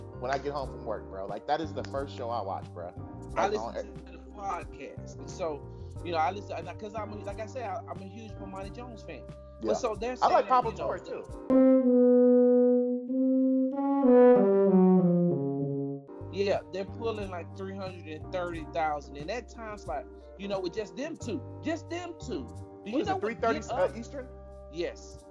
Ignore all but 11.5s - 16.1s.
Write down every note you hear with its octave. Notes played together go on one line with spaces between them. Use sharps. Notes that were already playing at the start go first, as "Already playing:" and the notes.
Already playing: C4
B3
C4
C#4
B3
G3
F#3
F3
C#3
C#3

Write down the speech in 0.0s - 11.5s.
when I get home from work, bro. Like that is the first show I watch, bro. I listen to the podcast, and so you know I listen because I'm like I said I, am a huge Bomani Jones fan. Yeah. But so there's I like Pablo Torre too.